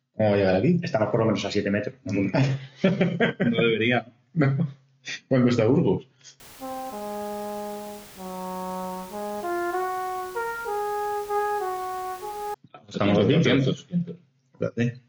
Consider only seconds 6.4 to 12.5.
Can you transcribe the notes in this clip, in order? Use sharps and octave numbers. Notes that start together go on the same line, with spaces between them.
C4
G#3
F#3
G#3
F4
F#4
A#4
G#4
G#4
F#4
G#4